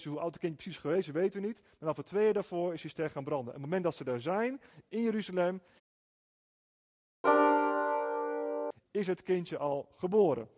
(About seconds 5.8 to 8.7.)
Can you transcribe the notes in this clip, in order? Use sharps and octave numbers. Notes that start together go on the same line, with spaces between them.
D4 G4 A#4 C5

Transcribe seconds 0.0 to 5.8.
Hoe oud het kind precies geweest weten we niet. Maar dan voor twee jaar daarvoor is die ster gaan branden. En op het moment dat ze daar zijn, in Jeruzalem,